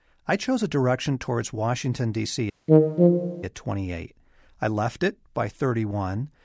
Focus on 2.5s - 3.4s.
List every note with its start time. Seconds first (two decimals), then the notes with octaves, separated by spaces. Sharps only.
2.70 D#3
2.99 F3